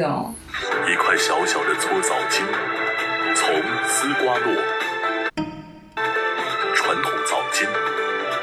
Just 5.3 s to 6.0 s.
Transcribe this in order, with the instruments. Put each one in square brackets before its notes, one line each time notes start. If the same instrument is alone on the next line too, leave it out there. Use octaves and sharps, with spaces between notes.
[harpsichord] D#4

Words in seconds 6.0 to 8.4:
传统澡巾、